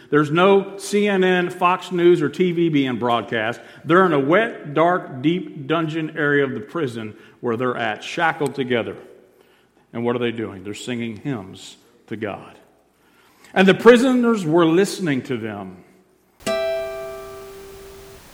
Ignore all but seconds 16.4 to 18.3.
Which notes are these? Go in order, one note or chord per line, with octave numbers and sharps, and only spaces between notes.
G4 E5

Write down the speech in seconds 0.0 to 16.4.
There's no CNN, Fox News, or TV being broadcast. They're in a wet, dark, deep dungeon area of the prison where they're at, shackled together. And what are they doing? They're singing hymns to God. And the prisoners were listening to them.